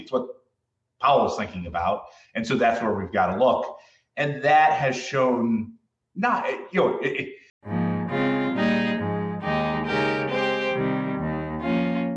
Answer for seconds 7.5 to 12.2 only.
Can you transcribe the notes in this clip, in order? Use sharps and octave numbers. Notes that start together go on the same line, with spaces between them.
G#2 F3 A#3
C#3 G#3 C4 F4
A#2 G3 A#3 D#4 G#4
G#2 F3 G#3
D#2 D#3 G#3 D#4 G4
C#3 G#3 D#4 G4 A#4
G#3 C4 G4 C5
C3 D#3 G3
D#2 D#3 A#3
F3 A#3 C#4 F4